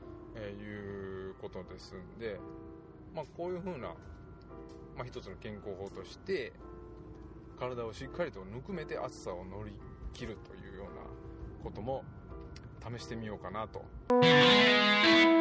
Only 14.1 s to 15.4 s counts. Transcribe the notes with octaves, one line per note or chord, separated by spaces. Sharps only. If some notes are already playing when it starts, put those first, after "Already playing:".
Already playing: B3
E3
D3
F3
G#3
A3
G#3
A3 E4
B3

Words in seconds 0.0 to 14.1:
ということですんでまあ、こういう風な、まあ、一つの健康法として体をしっかりとぬくめて暑さを乗り切るというようなことも試してみようかなと